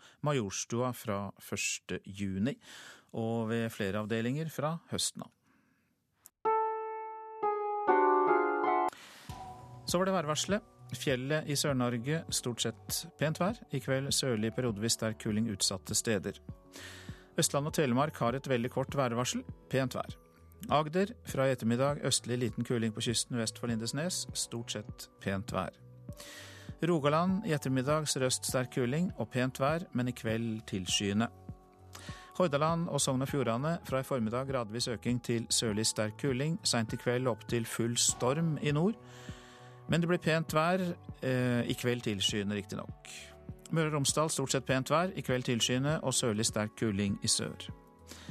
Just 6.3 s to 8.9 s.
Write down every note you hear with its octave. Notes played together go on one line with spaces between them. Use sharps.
A4
G#4
D4 F#4 G4 C5
F4 G#4 F5
E5 F#5 A5 C6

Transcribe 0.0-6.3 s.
Majorstua fra 1.6, og ved flere avdelinger fra høsten av.